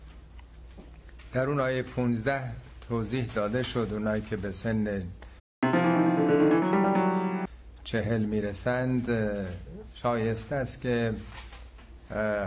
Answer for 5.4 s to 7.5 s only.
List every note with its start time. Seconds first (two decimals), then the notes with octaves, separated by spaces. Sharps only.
5.63 C3
5.73 F3
5.84 E3
5.95 D#3
6.06 D#3
6.17 D3
6.29 D3
6.40 D#3
6.51 E3
6.62 F#3
6.73 G3
6.84 G3
6.95 F#3